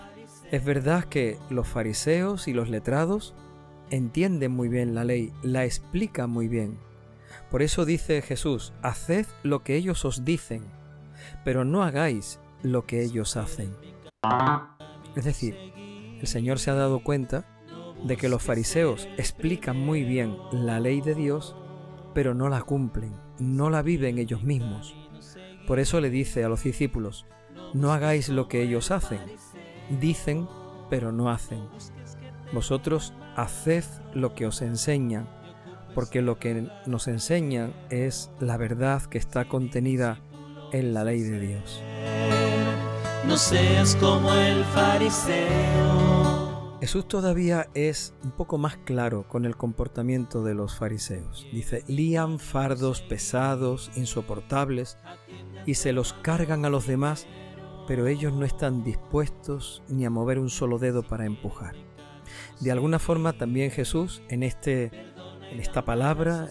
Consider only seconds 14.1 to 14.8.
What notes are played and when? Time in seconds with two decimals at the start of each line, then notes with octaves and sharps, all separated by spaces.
14.24 A2
14.31 B2
14.40 C3
14.47 D3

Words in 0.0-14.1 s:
es verdad que los fariseos y los letrados entienden muy bien la ley, la explican muy bien. Por eso dice Jesús, haced lo que ellos os dicen, pero no hagáis lo que ellos hacen.